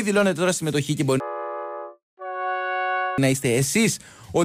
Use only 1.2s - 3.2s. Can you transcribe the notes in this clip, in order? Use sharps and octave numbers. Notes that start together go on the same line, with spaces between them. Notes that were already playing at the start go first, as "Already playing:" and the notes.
Already playing: F4 G#4 B4 D5
F#4 C#5 F#5